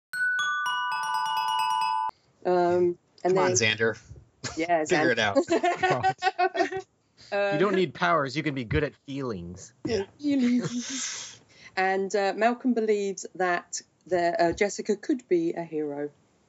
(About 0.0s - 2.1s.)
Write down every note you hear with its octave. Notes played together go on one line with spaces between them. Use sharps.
F#6
D6
B5
A5
B5
A5
B5
A5
B5
A5
B5
A5